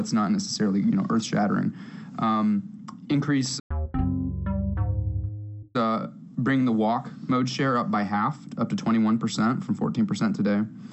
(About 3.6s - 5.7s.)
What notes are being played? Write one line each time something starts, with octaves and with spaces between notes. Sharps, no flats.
D#2
C#2 F#2 C4
G3
G#2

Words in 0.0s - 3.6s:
It's not necessarily you know earth shattering. Um, increase.